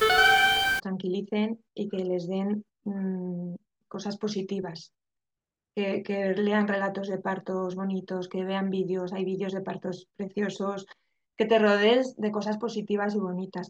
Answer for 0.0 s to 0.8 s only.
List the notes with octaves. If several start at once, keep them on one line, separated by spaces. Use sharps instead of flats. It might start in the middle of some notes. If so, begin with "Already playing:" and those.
A4
F#5
G5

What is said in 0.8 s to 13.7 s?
tranquilicen y que les den mm, cosas positivas. Que, que, lean relatos de partos bonitos, que vean vídeos, hay vídeos de partos preciosos, que te rodees de cosas positivas y bonitas,